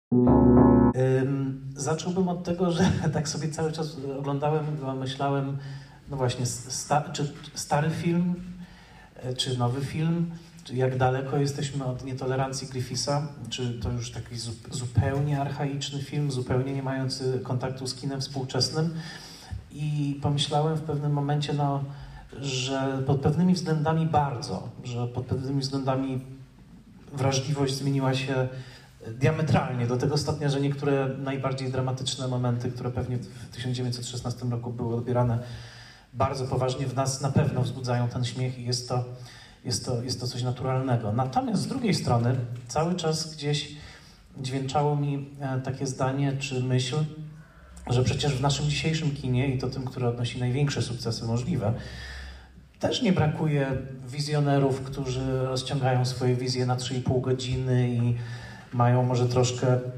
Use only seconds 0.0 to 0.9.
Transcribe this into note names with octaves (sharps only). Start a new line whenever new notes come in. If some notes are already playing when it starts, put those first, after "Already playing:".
B2
C#2
B2
C#2